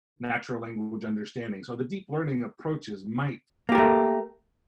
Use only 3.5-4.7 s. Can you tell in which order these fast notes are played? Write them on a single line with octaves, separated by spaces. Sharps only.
A#3 G4 A#4 A3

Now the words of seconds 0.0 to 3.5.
natural language understanding. So the deep learning approaches might